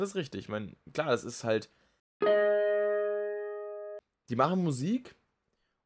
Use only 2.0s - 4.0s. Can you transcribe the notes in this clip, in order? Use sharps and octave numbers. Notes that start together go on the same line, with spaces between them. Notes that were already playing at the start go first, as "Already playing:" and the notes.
G#4 D#5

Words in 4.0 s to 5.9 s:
die machen Musik